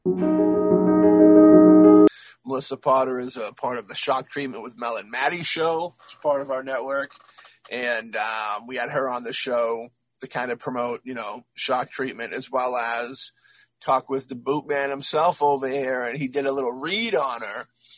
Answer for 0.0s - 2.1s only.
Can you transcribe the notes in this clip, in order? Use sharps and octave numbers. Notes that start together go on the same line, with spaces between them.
F#3
D#4
G#4
D#4
F#3
D#4
G#4
D#4
D#4
F#3
D#4
G#4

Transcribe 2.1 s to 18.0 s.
Melissa Potter is a part of the Shock Treatment with Mel and Maddie show. It's part of our network, and um, we had her on the show to kind of promote, you know, shock treatment as well as talk with the boot man himself over here, and he did a little read on her